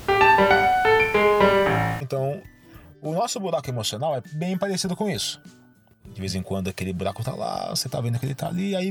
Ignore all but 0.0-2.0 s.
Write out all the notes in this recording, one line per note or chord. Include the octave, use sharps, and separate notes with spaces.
G4
A5
G3
F#5
A4
D7
G#3
G3
A1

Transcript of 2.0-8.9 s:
então o nosso buraco emocional é bem parecido com isso. De vez em quando aquele buraco tá lá, você tá vendo que ele tá ali, aí